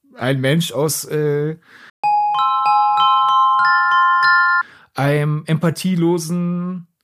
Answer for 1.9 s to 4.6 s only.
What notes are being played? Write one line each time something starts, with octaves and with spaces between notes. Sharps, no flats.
G#5
C6 E6
G#5
C6 E6
C6
F6
A6
C6
F6 A6